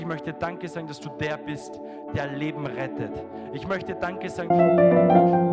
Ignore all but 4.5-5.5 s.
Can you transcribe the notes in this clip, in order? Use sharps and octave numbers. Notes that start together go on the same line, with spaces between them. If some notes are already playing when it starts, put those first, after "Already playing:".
Already playing: F3 F5
E5
F3
D5
B3 D5
E5
G5
F3 F5
G5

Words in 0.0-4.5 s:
möchte Danke sagen, dass du der bist, der Leben rettet. Ich möchte Danke sagen,